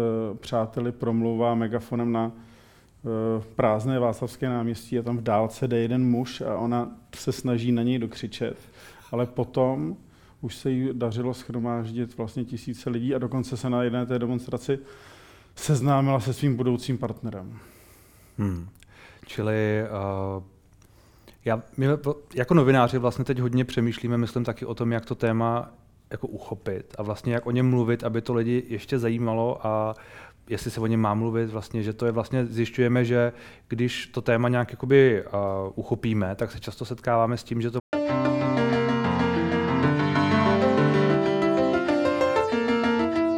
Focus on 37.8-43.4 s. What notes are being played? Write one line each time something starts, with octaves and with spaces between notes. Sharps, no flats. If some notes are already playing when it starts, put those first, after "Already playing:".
D4
C3
D4
C3
A#3
A#3
A#3
F2
A#3
E3
A#3
C3
D3
G2
G2
A3
G3
C4
D3
G3
E4
G3
E4
C4
F4
D4
C5
C5
A4
A#3
A#3
A#3
E4
E4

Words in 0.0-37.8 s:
přáteli promluvá megafonem na prázdné Václavské náměstí a tam v dálce jde jeden muž a ona se snaží na něj dokřičet. Ale potom už se jí dařilo schromáždit vlastně tisíce lidí a dokonce se na jedné té demonstraci seznámila se svým budoucím partnerem. Hmm. Čili uh, já, my jako novináři vlastně teď hodně přemýšlíme, myslím taky o tom, jak to téma jako uchopit a vlastně jak o něm mluvit, aby to lidi ještě zajímalo a jestli se o něm má mluvit, vlastně, že to je vlastně, zjišťujeme, že když to téma nějak jakoby, uh, uchopíme, tak se často setkáváme s tím, že to